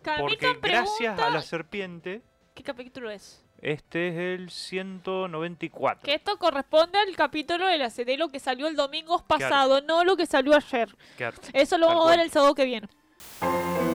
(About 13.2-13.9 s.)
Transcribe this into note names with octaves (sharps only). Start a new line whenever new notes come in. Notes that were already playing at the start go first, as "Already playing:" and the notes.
F2 C5
E3 B3 C5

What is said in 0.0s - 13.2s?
porque gracias pregunta, a la serpiente, ¿Qué capítulo es? este es el 194. Que esto corresponde al capítulo de la lo que salió el domingo pasado, no lo que salió ayer. Claro, Eso lo vamos a ver el sábado que viene.